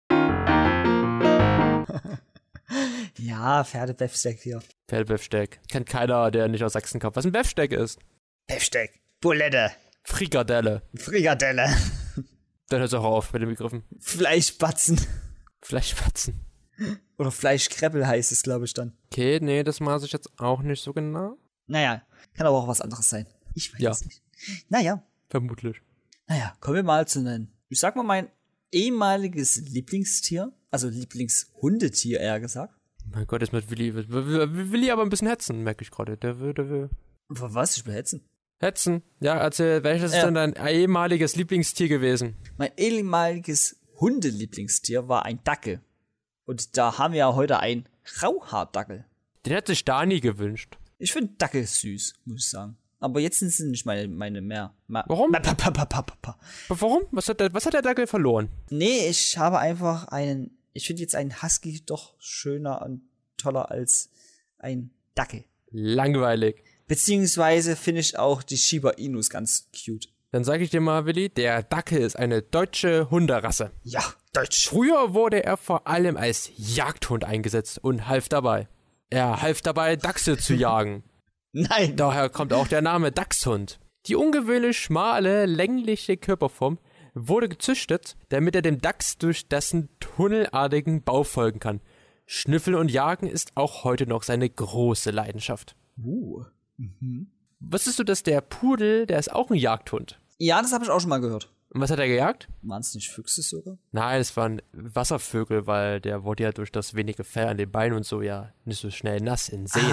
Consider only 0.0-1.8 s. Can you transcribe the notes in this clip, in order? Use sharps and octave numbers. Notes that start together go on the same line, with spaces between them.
D#3 C#4 F4
F1
D#2 D#3 A#3
F2
F3 A#3
A#2
F3 A#3 D#4
G#1
G#2 D#3 A#3